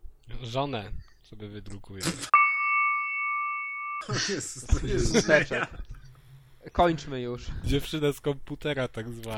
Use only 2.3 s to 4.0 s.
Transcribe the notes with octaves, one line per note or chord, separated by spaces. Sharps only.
D6 C#7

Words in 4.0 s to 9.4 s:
Jezus, to jest. Kończmy już. Dziewczyna z komputera tak zwana.